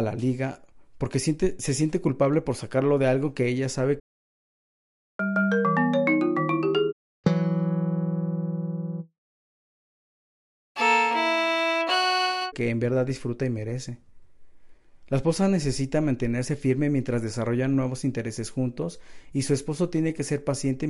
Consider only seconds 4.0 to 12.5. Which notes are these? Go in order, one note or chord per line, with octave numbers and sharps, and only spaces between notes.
G3
G3
A#4
E3
B3
C#5
D#4
F4
D#3
E4
G4
G#4
E3 F#3
A#3 A4
E4
F#4 F#6